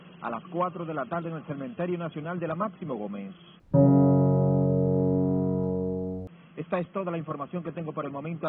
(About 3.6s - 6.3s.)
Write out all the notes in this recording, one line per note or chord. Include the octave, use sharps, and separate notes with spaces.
F#2 C#3